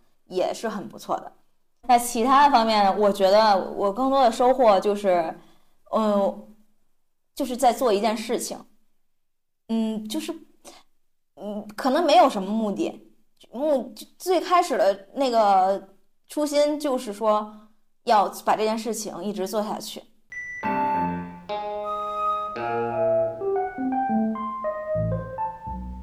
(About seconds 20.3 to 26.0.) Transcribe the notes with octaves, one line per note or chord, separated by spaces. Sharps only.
B6
C2 G2 A5 E7
F2
G#3
D#6
A#2 A#3 G#5
E5
G4
F#5
C4
G5
A3
C6
D#5
A1
C5
A5
B1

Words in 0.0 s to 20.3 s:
也是很不错的。那其他的方面，我觉得我更多的收获就是，嗯，就是在做一件事情，嗯，就是。嗯，可能没有什么目的，目最开始的那个初心就是说要把这件事情一直做下去，